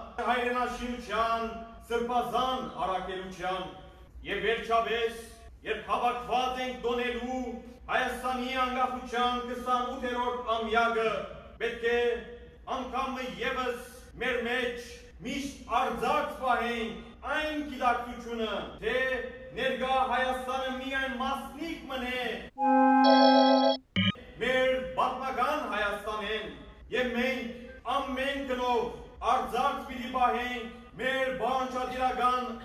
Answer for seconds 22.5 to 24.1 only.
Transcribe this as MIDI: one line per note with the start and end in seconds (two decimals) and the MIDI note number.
22.59 23.74 60
22.59 23.70 72
22.59 23.70 80
23.04 23.75 73
23.04 23.75 76
23.96 24.10 44
23.96 24.10 54
23.96 24.10 55
23.96 24.12 87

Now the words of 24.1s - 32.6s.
մեր պատմական Հայաստանեն եւ մենք ամեն գնով արձակ պիտի պահենք մեր բանջատիրական